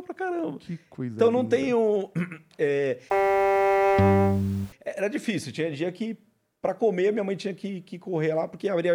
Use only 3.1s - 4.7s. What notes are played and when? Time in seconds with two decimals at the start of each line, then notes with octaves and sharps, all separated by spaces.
3.11 G3
3.98 G2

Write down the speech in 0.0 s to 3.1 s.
pra caramba. Que coisa Então não linda. tem um... É,